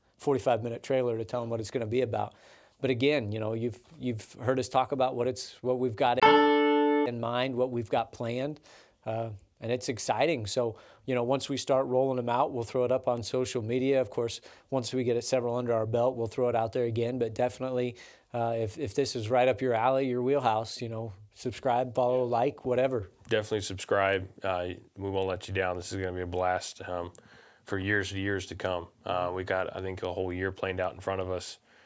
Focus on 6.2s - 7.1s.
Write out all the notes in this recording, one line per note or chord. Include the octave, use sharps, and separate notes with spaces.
D4 A4